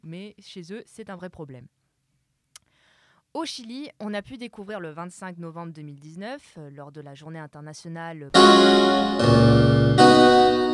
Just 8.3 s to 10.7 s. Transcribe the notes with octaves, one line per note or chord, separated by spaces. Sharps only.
F#3 G#3 C#4 F4 F#4 G#4
C#2 A#2
B3 D#4 F#4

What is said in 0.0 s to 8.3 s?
mais chez eux, c'est un vrai problème. Au Chili, on a pu découvrir le 25 novembre 2019, euh, lors de la journée internationale